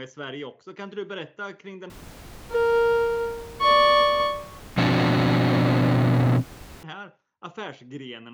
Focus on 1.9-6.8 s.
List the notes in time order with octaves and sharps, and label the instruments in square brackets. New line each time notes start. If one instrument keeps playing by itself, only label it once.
[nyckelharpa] A#4
D5 C#6
[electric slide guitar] B2 F3 C4 D4 F#4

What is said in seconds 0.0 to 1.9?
i Sverige också. Kan inte du berätta kring den